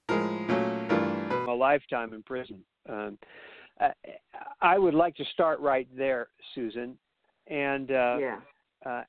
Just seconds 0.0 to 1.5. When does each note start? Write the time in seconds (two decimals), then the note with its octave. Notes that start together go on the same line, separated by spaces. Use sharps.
0.09 A2 F3 G#3 A#4
0.49 A#2 F#3 A3 C#4
0.89 G2 E3 A3 D4 F4 A#4
1.30 B2 B4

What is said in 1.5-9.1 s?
a lifetime in prison. Um, I, I would like to start right there, Susan, and uh, yeah. Uh,